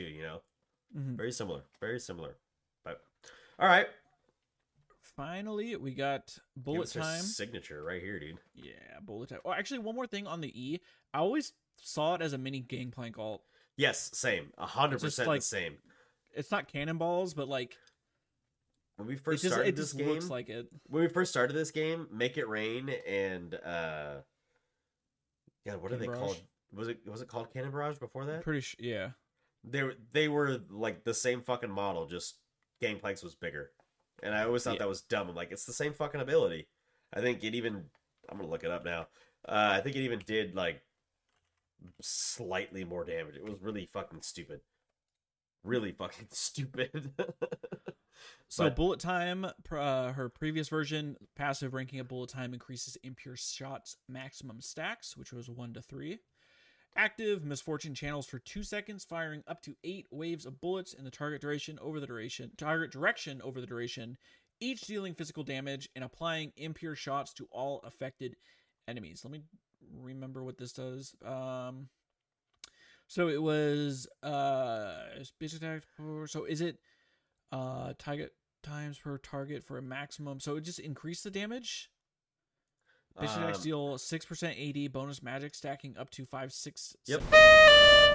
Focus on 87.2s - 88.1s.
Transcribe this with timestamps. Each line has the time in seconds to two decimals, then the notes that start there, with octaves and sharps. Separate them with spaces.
87.33 D#5
87.68 D5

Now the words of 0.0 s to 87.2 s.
You know, Mhm. very similar. Very similar. But all right, Finally, we got bullet time. signature right here, dude. Yeah, bullet time. Oh, actually, one more thing on the E. I always saw it as a mini gangplank alt. Yes, same. A hundred percent like- the same. It's not cannonballs, but like When we first just started it this just game, looks like it. when we first started this game, Make It Rain and uh, yeah, what are they Cannon called? Was it was it called Cannon Barrage before that? Pretty sure. Yeah. They were they were like the same fucking model, just Gangplanks was bigger. And I always thought Yeah. that was dumb. I'm like, it's the same fucking ability. I think it even I'm gonna look it up now. Uh, I think it even did like slightly more damage. It was really fucking stupid. Really fucking stupid. So But- bullet time, uh, her previous version, passive ranking of bullet time increases impure shots maximum stacks, which was one to three. Active Miss Fortune channels for two seconds, firing up to eight waves of bullets in the target duration over the duration, target direction over the duration, each dealing physical damage and applying impure shots to all affected enemies. Let me remember what this does. Um, so it was uh, basic attack. So is it? uh target times per target for a maximum so it just increased the damage Basic attacks Um, deal 6% AD bonus magic stacking up to 5 6 Yep.